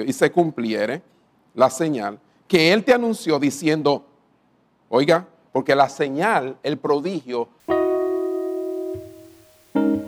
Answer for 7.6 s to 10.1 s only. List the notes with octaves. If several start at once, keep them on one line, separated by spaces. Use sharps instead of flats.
E4 F#4 D#5
G#3 C#4 D#4 A#4